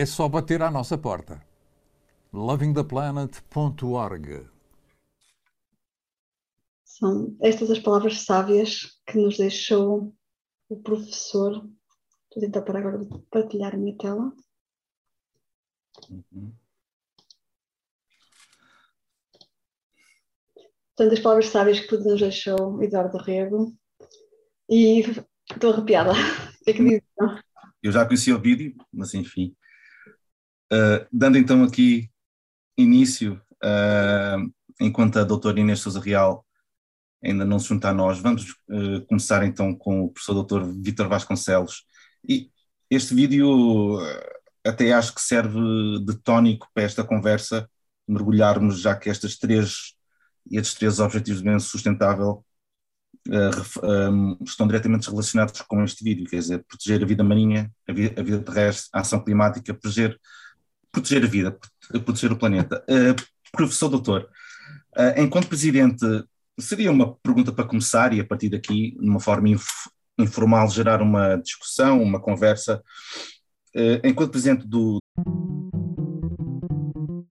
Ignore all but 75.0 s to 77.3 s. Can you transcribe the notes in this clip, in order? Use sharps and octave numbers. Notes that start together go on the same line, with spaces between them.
F3
G2 E3 F#3
D3
G2 E3 F#3
D3 D#3 F3
E2 E3
F3
D3 E3
C3
F3
F#2 D3 E3
D3 D#3
F3